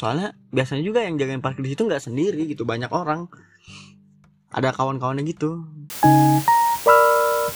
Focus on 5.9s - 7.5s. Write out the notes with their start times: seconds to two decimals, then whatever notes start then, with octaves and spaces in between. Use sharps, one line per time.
6.03 C#3 D#4 G#5
6.48 A#5
6.86 A#4 D5 B5 E6 F6